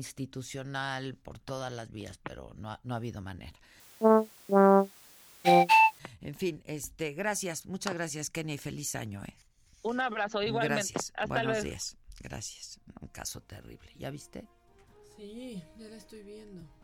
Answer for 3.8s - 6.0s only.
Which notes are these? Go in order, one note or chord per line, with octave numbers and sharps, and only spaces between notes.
A3
G3
F3 G5
A5